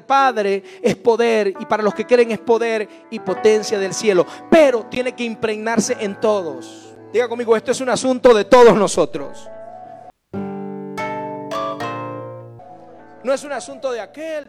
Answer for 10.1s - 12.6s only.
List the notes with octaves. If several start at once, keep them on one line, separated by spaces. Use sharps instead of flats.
D3 G3
B2 A4
E4 C#5 D6
A#2 A#4 C5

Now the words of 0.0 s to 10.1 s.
Padre es poder y para los que creen es poder y potencia del cielo. Pero tiene que impregnarse en todos. Diga conmigo, esto es un asunto de todos nosotros.